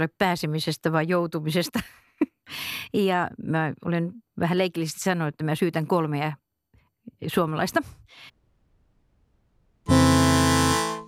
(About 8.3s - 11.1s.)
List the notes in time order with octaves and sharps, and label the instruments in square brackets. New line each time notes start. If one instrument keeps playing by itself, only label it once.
[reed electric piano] F2 C#3 C4 [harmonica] E3 A3 C6